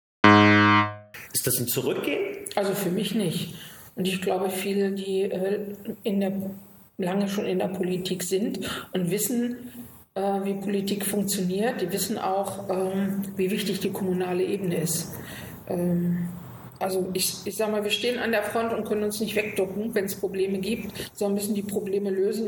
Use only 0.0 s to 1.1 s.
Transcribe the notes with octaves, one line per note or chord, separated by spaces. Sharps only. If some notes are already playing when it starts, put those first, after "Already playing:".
G#2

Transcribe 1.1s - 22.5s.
ist das ein Zurückgehen? Also für mich nicht. Und ich glaube, viele, die äh, in der, lange schon in der Politik sind und wissen, äh, wie Politik funktioniert, die wissen auch, ähm, wie wichtig die kommunale Ebene ist. Also ich, ich sage mal, wir stehen an der Front und können uns nicht wegducken, wenn es Probleme gibt, sondern müssen die Probleme lösen.